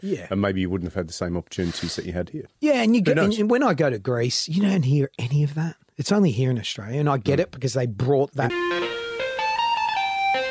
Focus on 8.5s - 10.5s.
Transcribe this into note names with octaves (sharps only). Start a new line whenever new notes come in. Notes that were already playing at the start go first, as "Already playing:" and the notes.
Already playing: F4
C5
A#4
C5
A5
A#5
A5
A5
G5
C5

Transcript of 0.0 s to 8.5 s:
Yeah. And maybe you wouldn't have had the same opportunities that you had here. Yeah, and you get, knows? and when I go to Greece, you don't hear any of that. It's only here in Australia, and I get it because they brought that.